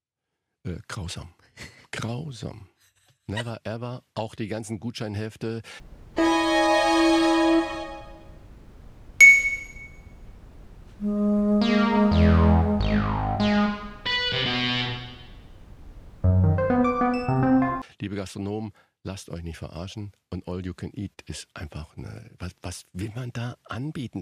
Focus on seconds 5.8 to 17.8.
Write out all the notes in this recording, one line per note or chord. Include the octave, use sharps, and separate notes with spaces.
E4 C#5 D#5 G#5
C#7
G#3
A#3
E2
G#1
G#3
B4
C3
B2
F#2
D#3
C5
B3
D6
B3
E7
C3
C4
F4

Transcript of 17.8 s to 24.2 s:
liebe Gastronomen, lasst euch nicht verarschen. Und All You Can Eat ist einfach eine, was, was will man da anbieten?